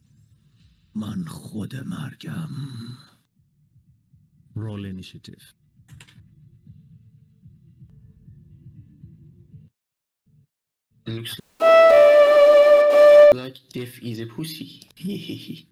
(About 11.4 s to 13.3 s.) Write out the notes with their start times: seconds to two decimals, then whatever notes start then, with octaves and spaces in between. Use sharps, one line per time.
11.62 E5
11.94 D5
12.92 D5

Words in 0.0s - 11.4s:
من خود مرگم. رول اینیشیتیو Looks